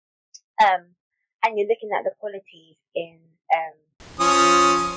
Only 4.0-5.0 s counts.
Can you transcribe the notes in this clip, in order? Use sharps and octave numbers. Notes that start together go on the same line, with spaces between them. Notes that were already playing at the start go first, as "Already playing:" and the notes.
F3 C#4 D#6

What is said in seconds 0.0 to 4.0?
um, and you're looking at the qualities in um